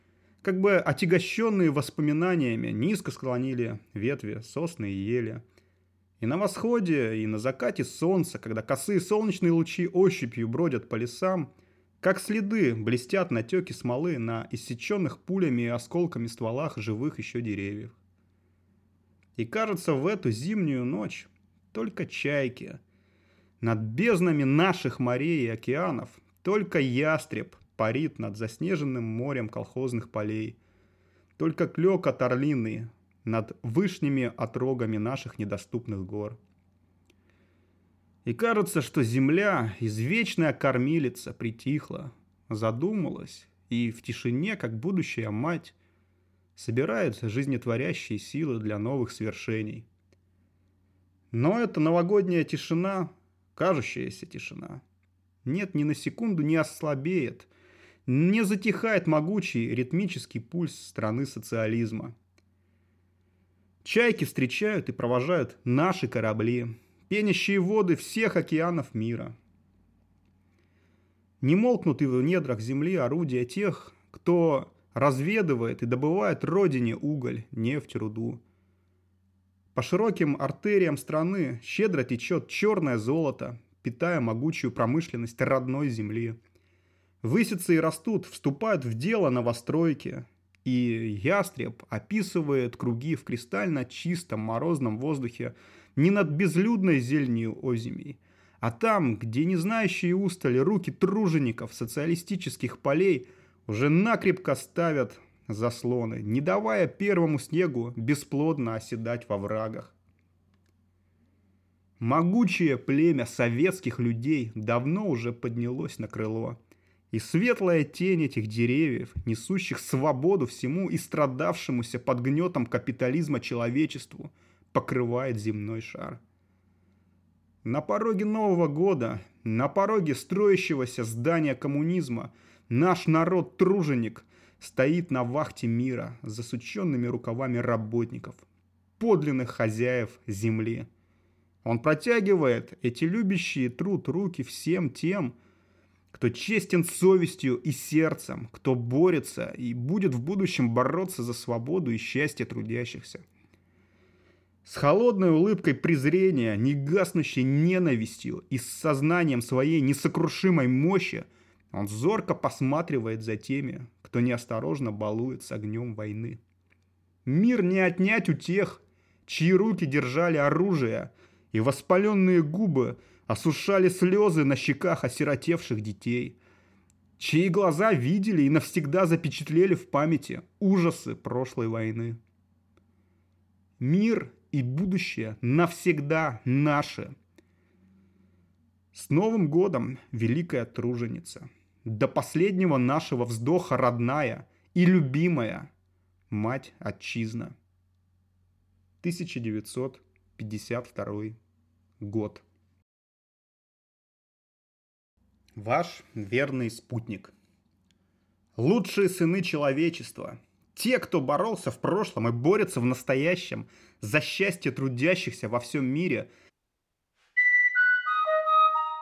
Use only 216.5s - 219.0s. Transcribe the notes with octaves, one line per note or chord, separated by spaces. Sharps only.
B6
F#6
D#6
D#5
D#6
A#5